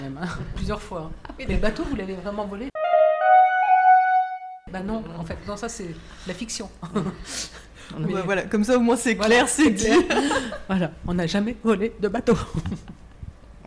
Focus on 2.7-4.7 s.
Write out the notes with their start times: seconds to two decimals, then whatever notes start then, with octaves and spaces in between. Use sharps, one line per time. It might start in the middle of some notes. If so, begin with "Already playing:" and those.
2.75 D#5
2.84 F5
2.93 D#5
3.21 F#5
3.63 G#5
3.68 F#5